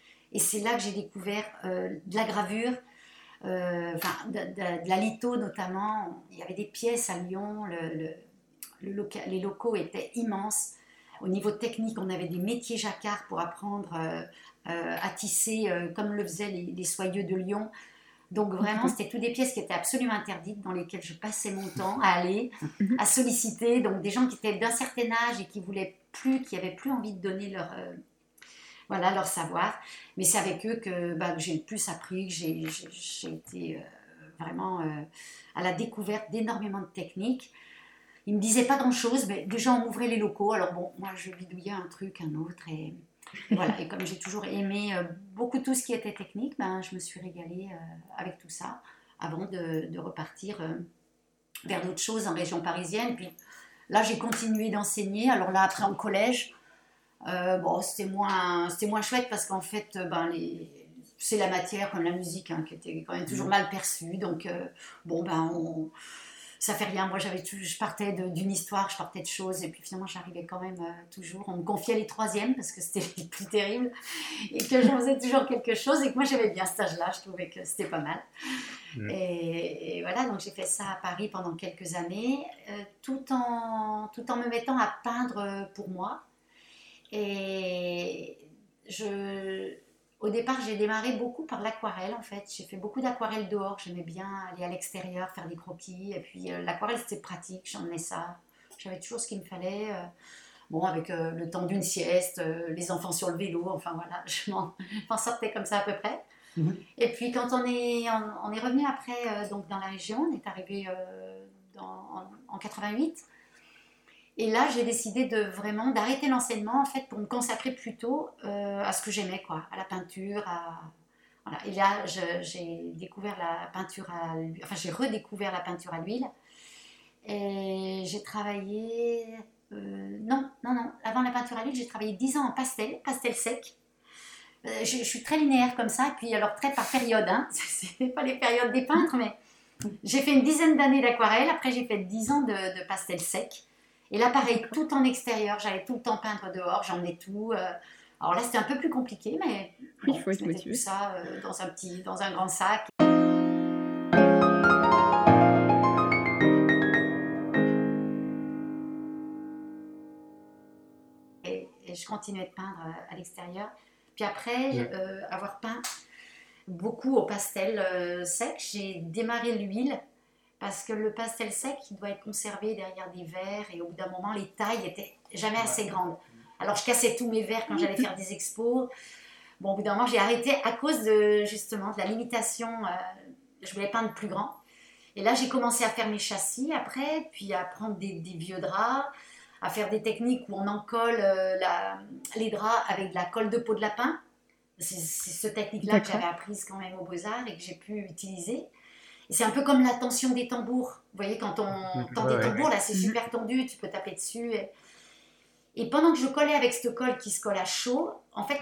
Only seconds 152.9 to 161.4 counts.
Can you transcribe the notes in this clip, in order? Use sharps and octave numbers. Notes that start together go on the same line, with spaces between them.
F3 C4 D#4
F3 G#3 C#4 G6
D#6
F6
D#6
A#5
C6
A#5
G#5
A#2 F3 C4 D#4 G#5
F5
F5
G#5
C6
D#6
C#7
C7
D#3 G3 C4 D#4 A#6
A#6
G#6
A#6
D#3 G#3 C4 A#6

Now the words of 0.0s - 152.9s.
et c'est là que j'ai découvert euh, de la gravure, euh, de, la litho notamment. Il y avait des pièces à Lyon, le, les locaux étaient immenses. Au niveau technique, on avait des métiers jacquards pour apprendre à tisser comme le faisaient les, les soyeux de Lyon. Donc vraiment, c'était toutes des pièces qui étaient absolument interdites, dans lesquelles je passais mon temps à aller, à solliciter. Donc des gens qui étaient d'un certain âge et qui voulaient plus, qui avaient plus envie de donner leur, euh, voilà, leur savoir. Mais c'est avec eux que, bah, j'ai le plus appris, que j'ai, été euh, vraiment euh, à la découverte d'énormément de techniques. Ils me disaient pas grand-chose, mais déjà on m'ouvrait les locaux. Alors bon, moi je bidouillais un truc, un autre et voilà, et comme j'ai toujours aimé euh, beaucoup tout ce qui était technique, ben, je me suis régalée euh, avec tout ça avant de, repartir euh, vers d'autres choses en région parisienne. Puis là, j'ai continué d'enseigner. Alors là, après en collège, bon, c'était moins, moins chouette parce qu'en fait, ben, les, c'est la matière comme la musique hein, qui était quand même toujours mmh. mal perçue. Donc, bon, ben, ça fait rien. Moi, j'avais je partais d'une histoire, je partais de choses, et puis finalement, j'arrivais quand même euh, toujours. On me confiait les troisièmes parce que c'était les plus terribles, et que j'en faisais toujours quelque chose, et que moi, j'aimais bien cet âge-là. Je trouvais que c'était pas mal. Mm. Et, et voilà, donc j'ai fait ça à Paris pendant quelques années, euh, tout en tout en me mettant à peindre euh, pour moi. Et je, au départ, j'ai démarré beaucoup par l'aquarelle en fait. J'ai fait beaucoup d'aquarelle dehors. J'aimais bien aller à l'extérieur, faire des croquis. Et puis euh, l'aquarelle, c'était pratique. J'emmenais ça. J'avais toujours ce qu'il me fallait. euh, bon, avec euh, le temps d'une sieste, les enfants sur le vélo. Enfin voilà, je m'en sortais comme ça à peu près. Mhm. Et puis quand on est, on, on est revenu après donc dans la région, on est arrivé dans- en, en 88. Et là, j'ai décidé de vraiment d'arrêter l'enseignement en fait pour me consacrer plutôt euh, à ce que j'aimais quoi, à la peinture, voilà. Et là, j'ai découvert la peinture à enfin j'ai redécouvert la peinture à l'huile. Et j'ai travaillé, euh, non, non, non, avant la peinture à l'huile, j'ai travaillé 10 ans en pastel, pastel sec. Euh, je, suis très linéaire comme ça, puis alors très par période, hein. c'est pas les périodes des peintres, mais j'ai fait une dizaine d'années d'aquarelle, après j'ai fait 10 ans de, de pastel sec. Et là, pareil, tout en extérieur, j'allais tout le temps peindre dehors, j'emmenais tout. euh, alors là, c'était un peu plus compliqué, mais bon, il faut je mettais tout ça euh, dans un petit, dans un grand sac